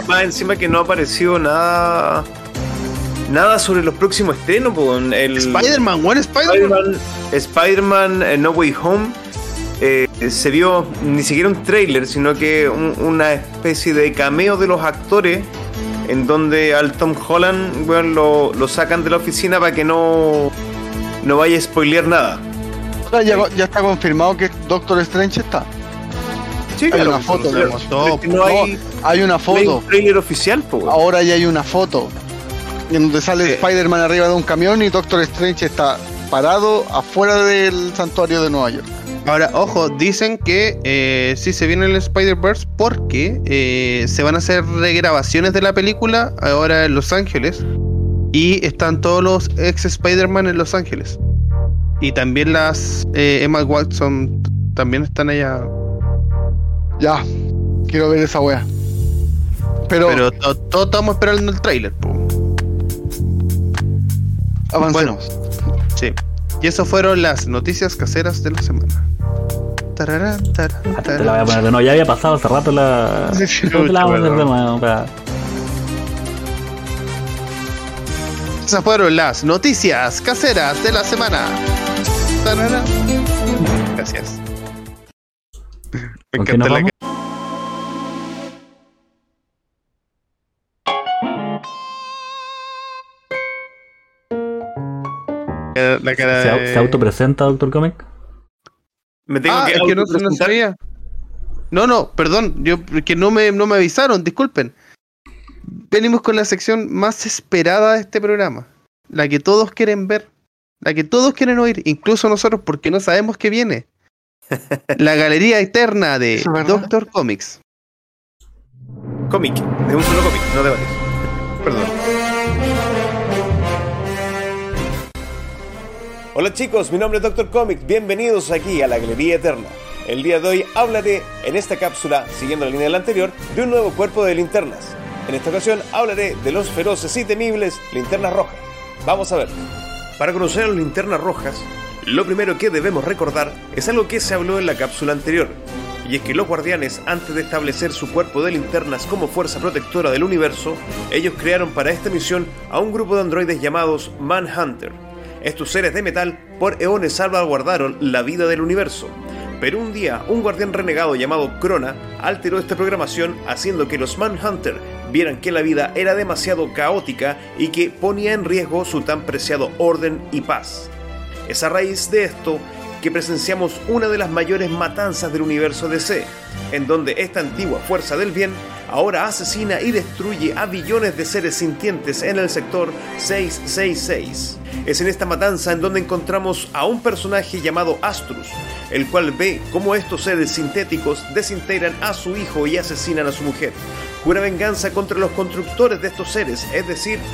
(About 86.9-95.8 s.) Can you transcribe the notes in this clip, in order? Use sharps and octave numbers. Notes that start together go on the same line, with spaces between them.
A#1 C4 C#4 E4 C6
G#4 C#5 F5 G5 C#6
F#5
A#3 C4 E4 F4
D3 G#3 F4
C5
C5 C#7
A#3
F5
C#3
C#6
D4
D#2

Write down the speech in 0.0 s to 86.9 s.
Más encima que no apareció nada. Nada sobre los próximos estrenos, el Spider-Man, buen Spider-Man. Spider-Man, eh, No Way Home eh, se vio ni siquiera un trailer, sino que un- una especie de cameo de los actores en donde al Tom Holland weón, lo, lo sacan de la oficina para que no, no vaya a spoilear nada. Ahora ya, ya está confirmado que Doctor Strange está. Sí, Hay claro, una foto, no No, hay, hay una no hay foto. un trailer oficial, po. Ahora ya hay una foto. En donde sale Sí. Spider-Man arriba de un camión y Doctor Strange está parado afuera del santuario de Nueva York. Ahora, ojo, dicen que eh, sí se viene el Spider-Verse porque eh, se van a hacer regrabaciones de la película ahora en Los Ángeles y están todos los ex Spider-Man en Los Ángeles. Y también las eh, Emma Watson también están allá. Ya, quiero ver esa wea. Pero, Pero to- todos estamos esperando el tráiler. po. avancemos. Sí. Y eso fueron las noticias caseras de la semana. Tararán, Ah, Te tarán. la voy a poner de nuevo. Ya había pasado hace rato la. Sí, sí, No te la vamos a poner de perdón. nuevo. pa. Esas fueron las noticias caseras de la semana. Gracias. Me ¿Con qué nos encanta la vamos?